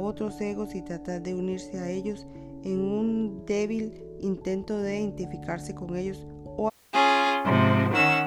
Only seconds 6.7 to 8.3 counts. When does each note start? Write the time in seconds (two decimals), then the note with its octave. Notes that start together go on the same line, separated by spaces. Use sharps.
6.93 C#4 F4 G#4
7.45 G#2 C3 F3
7.92 D#3 C#4 F#5 E6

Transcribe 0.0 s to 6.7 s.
otros egos y tratar de unirse a ellos en un débil intento de identificarse con ellos o